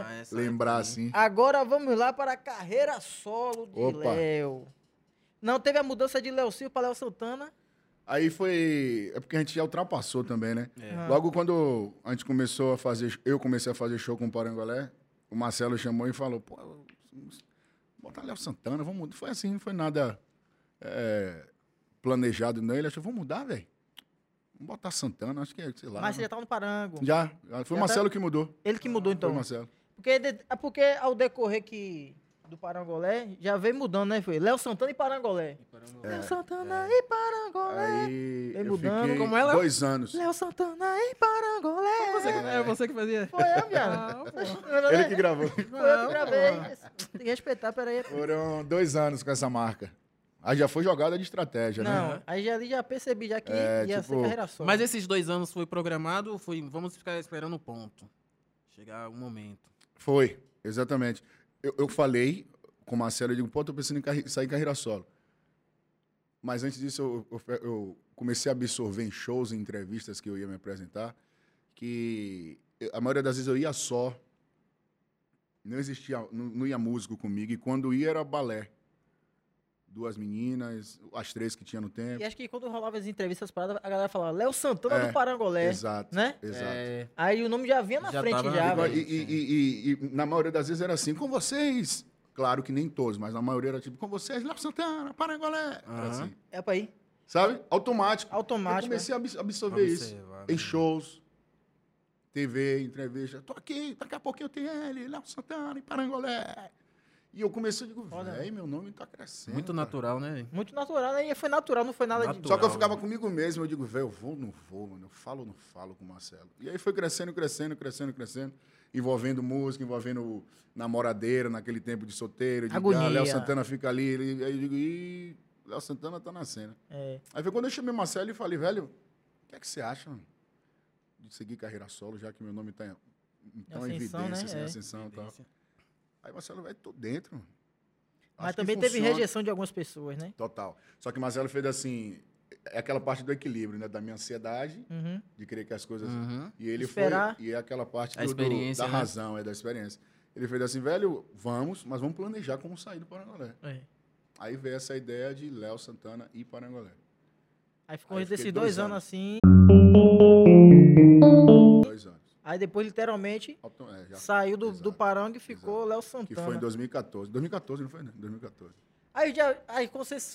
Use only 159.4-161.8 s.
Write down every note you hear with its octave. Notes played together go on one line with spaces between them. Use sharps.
F#2
G3
G#3
G#3
F3
D3
D#3
D4
A3